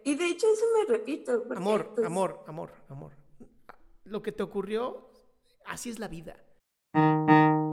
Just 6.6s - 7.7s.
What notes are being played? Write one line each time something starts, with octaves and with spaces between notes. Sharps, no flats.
D#3
D#3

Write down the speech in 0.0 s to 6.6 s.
Y de hecho eso me repito. amor, pues, amor, amor, amor. Lo que te ocurrió, así es la vida.